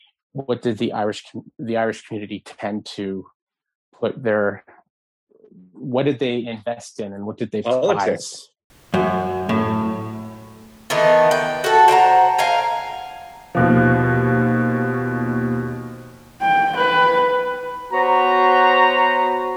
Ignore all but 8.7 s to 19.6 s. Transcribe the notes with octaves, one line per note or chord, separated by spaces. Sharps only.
F#2
A2
D#3 E3 A3 B3
G5
F#4 A4
C5 F#5 G5 A#5
F5 G5 G#5 A#5
D#2 B2 F3
G5
B4
B3 F#4 C5 C#5 A#5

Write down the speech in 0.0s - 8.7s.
what did the Irish the Irish community tend to put their what did they invest in and what did they politics?